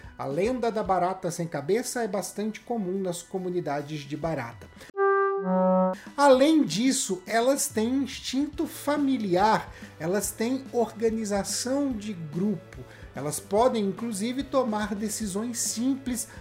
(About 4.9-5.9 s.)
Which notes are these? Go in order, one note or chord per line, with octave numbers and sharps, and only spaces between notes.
G4
F#3